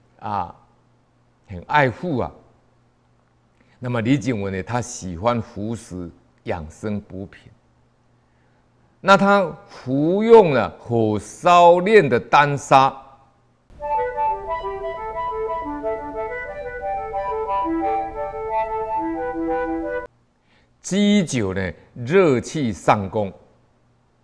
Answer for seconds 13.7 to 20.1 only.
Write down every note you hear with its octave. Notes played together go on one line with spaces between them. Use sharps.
D5 A5
B4
D5 A5
G4
E5 B5
G4
E5 B5
A4
E5 B5
A4
E5 B5
D4
A4 E5
D4
A4 E5
B4
D5 G5
B4
D5 G5
A4
D5 G5 B5
A4
D5 G5 B5
E4
A4 D5 G5
E4
A4 D5 G5
A4
E5 A5
A4
E5 A5
E4
B4 G5
E4
B4 G5
E4
B4 D5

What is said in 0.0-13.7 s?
啊很爱护啊。那么李景文呢，他喜欢服食养生补品，那他服用了火烧炼的丹砂。